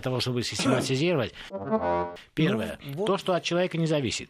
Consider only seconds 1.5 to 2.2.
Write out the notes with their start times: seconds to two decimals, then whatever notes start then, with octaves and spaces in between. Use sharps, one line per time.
1.51 G3
1.57 G2
1.64 C#3
1.70 A3
1.76 F2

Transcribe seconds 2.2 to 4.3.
Первое, ну, вот... то, что от человека не зависит.